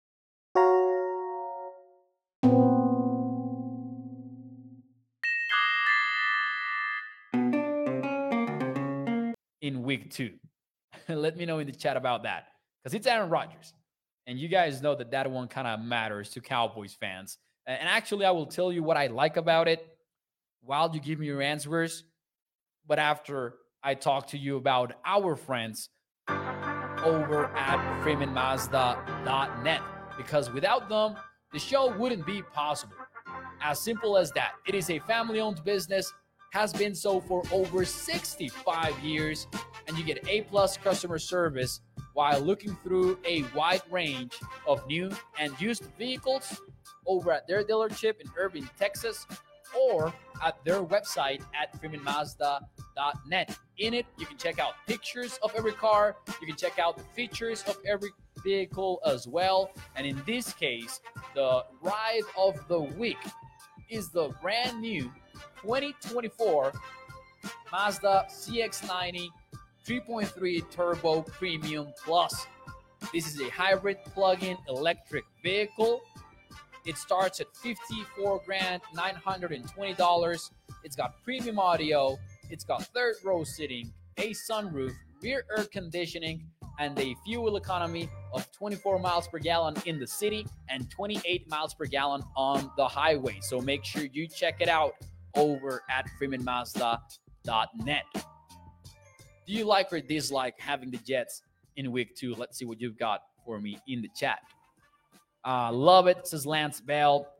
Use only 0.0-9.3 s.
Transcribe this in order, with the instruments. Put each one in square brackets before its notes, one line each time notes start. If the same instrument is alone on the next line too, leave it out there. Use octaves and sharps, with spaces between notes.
[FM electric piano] F#4 C#5 F5 A#5
[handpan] A#2 B3 C4
[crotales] A#6 E7
D6 D#6 F#6 G#6 C7 G7
A6 B6 C7
[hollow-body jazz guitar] B2
D4
C3
C#4
A#3
D2
C3
C#3
A#3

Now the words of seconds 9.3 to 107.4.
in week two. let me know in the chat about that because it's Aaron Rodgers. And you guys know that that one kind of matters to Cowboys fans. And actually, I will tell you what I like about it while you give me your answers, but after I talk to you about our friends over at FreemanMazda.net. Because without them, the show wouldn't be possible. As simple as that. It is a family owned business, has been so for over 65 years, and you get A plus customer service while looking through a wide range of new and used vehicles over at their dealership in Irving, Texas or at their website at freemanmazda.net. In it, you can check out pictures of every car, you can check out the features of every vehicle as well. And in this case, the ride of the week is the brand new 2024 Mazda CX90 3.3 Turbo Premium Plus. This is a hybrid plug-in electric vehicle it starts at 54 grand, $920. It's got premium audio, it's got third row seating, a sunroof, rear air conditioning, and a fuel economy of 24 miles per gallon in the city and 28 miles per gallon on the highway. So make sure you check it out over at freemanmazda.net. Do you like or dislike having the Jets in week two? Let's see what you've got for me in the chat. Uh, love it, says Lance Bell.